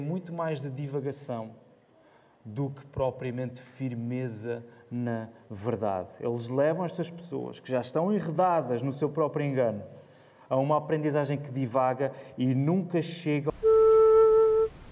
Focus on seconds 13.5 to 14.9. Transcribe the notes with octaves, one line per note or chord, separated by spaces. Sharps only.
A4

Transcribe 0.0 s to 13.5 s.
muito mais de divagação do que propriamente firmeza na verdade. Eles levam estas pessoas que já estão enredadas no seu próprio engano a uma aprendizagem que divaga e nunca chega